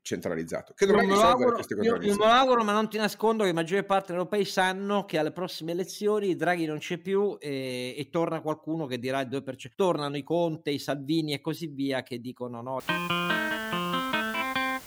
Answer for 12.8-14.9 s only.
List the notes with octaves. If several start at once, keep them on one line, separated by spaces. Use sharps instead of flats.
F3 D#4
F3
A3 D#4
A3
F3
C4
A3 D#4
C4 E4
C4